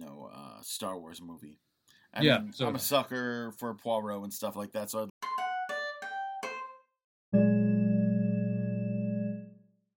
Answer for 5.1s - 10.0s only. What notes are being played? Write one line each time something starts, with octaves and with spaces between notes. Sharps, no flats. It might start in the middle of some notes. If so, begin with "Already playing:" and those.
C6
F#5
D5
G5
C5
A#2 F#3 G#3 D5 G#6 E7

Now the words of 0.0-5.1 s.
know, a Star Wars movie. I Yeah, mean, so- I'm a sucker for Poirot and stuff like that, so I'd